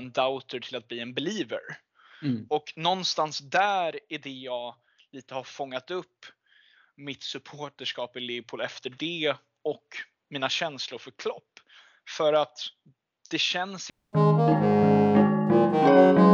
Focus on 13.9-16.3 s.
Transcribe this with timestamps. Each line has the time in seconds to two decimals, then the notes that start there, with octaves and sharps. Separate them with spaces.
14.15 D#3 G#3
14.37 A#3
14.48 G#3 D#4
14.59 G#2
14.82 D#3
15.15 G#3 D#4
15.49 A#2 F#3
15.72 D#3
15.82 C#4 G#4 C#5
15.94 F#3
16.16 F#3 G#3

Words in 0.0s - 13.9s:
en doubter till att bli en believer. Mm. Och någonstans där är det jag lite har fångat upp mitt supporterskap i Liverpool efter det och mina känslor för Klopp. För att det känns